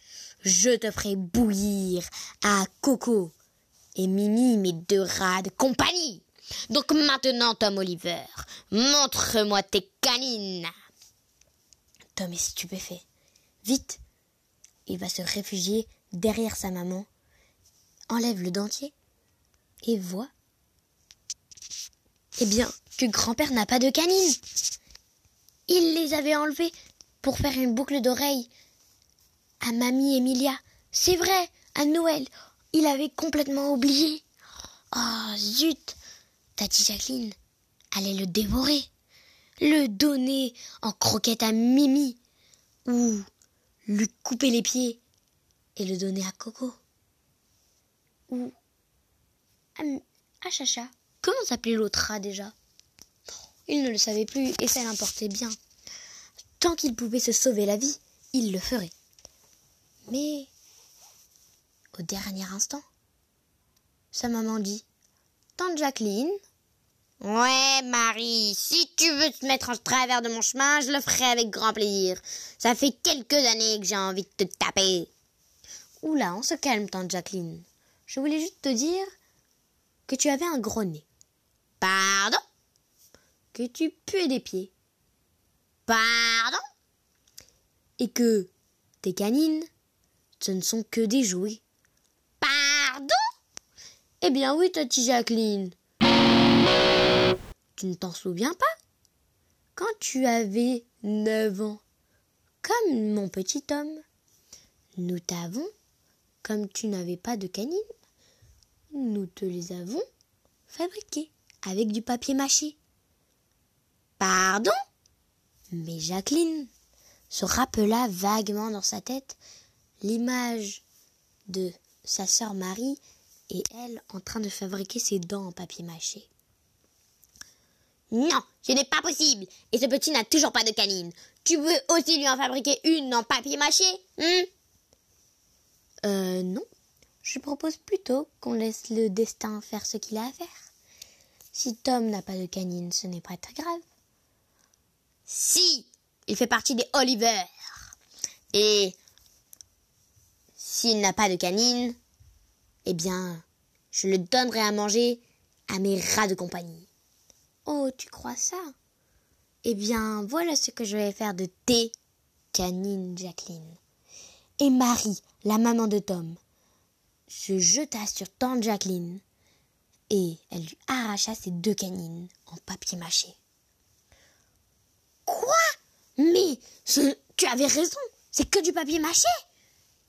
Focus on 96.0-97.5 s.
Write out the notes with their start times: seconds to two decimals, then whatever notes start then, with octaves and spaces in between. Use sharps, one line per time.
96.02 A#3 C#4 F4 C#5 A#5
96.66 F#4 B4 C#5 D#5